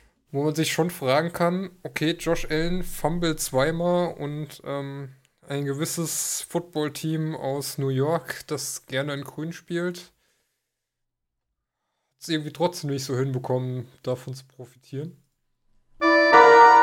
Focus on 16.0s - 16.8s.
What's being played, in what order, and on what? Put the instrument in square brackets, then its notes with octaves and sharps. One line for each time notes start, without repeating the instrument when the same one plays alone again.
[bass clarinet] E4 [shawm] D5
[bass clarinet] A#4 [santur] D5 F#5 B5 [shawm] A#5